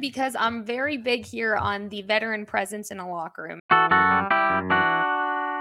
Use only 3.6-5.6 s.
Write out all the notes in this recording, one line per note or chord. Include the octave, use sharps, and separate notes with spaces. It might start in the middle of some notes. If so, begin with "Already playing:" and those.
E3 F#4 A4
F#2 F#4 A4
G3
G3 E4 G4
F#2
E3 D4 F#4